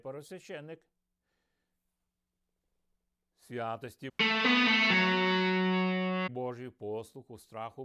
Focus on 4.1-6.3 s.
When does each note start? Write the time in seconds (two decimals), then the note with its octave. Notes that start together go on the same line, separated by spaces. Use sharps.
4.20 A3
4.44 B3
4.67 A3
4.90 F#3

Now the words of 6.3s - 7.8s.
Божій, послуху, страху